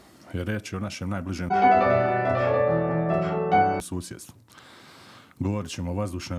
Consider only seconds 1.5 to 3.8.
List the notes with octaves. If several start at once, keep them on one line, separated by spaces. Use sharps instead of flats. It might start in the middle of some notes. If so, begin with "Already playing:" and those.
Already playing: G3 F#5
B3 F#5
E5
B2 D5
E5
B2
B2 E5
D5
A3 C#5
D5
E2
E2
F#3 E5
A3
G2 F#5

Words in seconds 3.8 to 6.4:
susjedstvu. Govorit ćemo o vazdušnoj